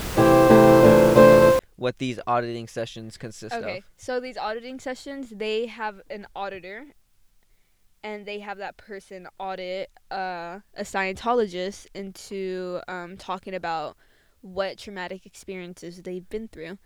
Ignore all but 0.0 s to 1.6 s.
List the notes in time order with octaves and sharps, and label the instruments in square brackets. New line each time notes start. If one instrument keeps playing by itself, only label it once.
[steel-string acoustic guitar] C3 E3 A3 E4 G4 [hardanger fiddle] C5
[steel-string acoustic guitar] C3 E3 A3 E4 G4
C3 E3 A3 D4 F4
[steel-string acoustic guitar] C3 E3 A3 D4 F4 [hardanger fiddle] C5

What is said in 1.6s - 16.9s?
what these auditing sessions consist Okay, of. Okay so these auditing sessions, they have an auditor, and they have that person audit uh, a Scientologist into um, talking about what traumatic experiences they've been through.